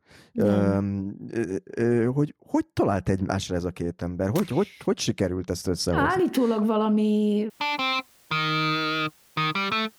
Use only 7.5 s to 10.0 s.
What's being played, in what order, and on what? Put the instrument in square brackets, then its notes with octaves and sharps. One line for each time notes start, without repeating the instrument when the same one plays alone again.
[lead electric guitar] D4
C4
D#3
D#3
G3
A3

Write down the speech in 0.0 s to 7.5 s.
Ö, ö, ö, hogy hogy talált egymásra ez a két ember? Hogy, hogy, hogy sikerült ezt összehozni? Állítólag valami,